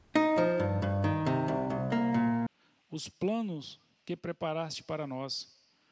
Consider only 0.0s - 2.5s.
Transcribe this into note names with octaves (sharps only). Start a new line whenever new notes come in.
D#4
F3
G2
G2
D#3
C3
C2
C2
A#3
A#2